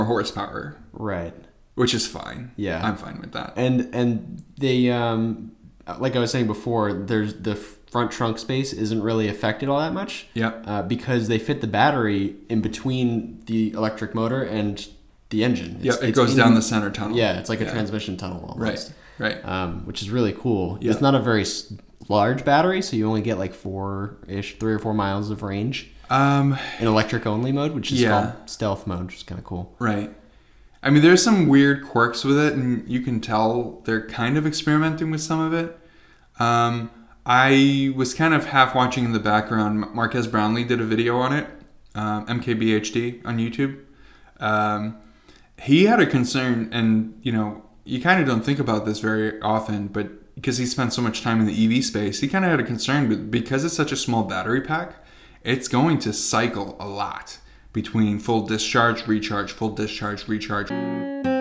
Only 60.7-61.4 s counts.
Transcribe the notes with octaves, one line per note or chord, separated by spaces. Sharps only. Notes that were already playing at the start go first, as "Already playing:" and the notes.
Already playing: A#2 F#3 A#3 C#4
C4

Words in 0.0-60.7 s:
horsepower, Right. which is fine. Yeah. I'm fine with that. And and the um like I was saying before, there's the front trunk space isn't really affected all that much. Yep. Uh, because they fit the battery in between the electric motor and the engine. Yeah, it it's goes in- down the center tunnel. Yeah, it's like a transmission tunnel almost. Right. Right. Um, which is really cool. Yeah. It's not a very large battery, so you only get like four ish, three or four miles of range Um, in electric only mode, which is Yeah. called stealth mode, which is kind of cool. Right. I mean, there's some weird quirks with it, and you can tell they're kind of experimenting with some of it. Um, I was kind of half watching in the background. Marques Brownlee did a video on it, um, MKBHD on YouTube. Um, he had a concern, and you know, you kind of don't think about this very often, but because he spent so much time in the EV space, he kind of had a concern with because it's such a small battery pack, it's going to cycle a lot between full discharge, recharge, full discharge, recharge,